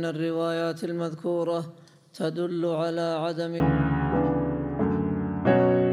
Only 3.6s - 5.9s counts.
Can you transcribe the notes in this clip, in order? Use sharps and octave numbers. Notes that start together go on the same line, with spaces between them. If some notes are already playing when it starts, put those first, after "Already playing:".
Already playing: D2 C#3 E3
C#3 E3 B3 D4
F#2 D3 A3
B2 F#3 C#4 F#4 C#5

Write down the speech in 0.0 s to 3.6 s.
الروايات المذكورة تدل على عدم